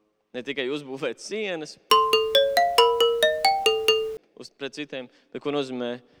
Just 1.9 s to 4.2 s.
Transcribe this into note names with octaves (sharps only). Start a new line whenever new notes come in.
A4 C6
A4
C#5
F5
A#4 B5
A#4
D#5
G5
A4
A4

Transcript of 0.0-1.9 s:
ne tikai uzbūvēt sienas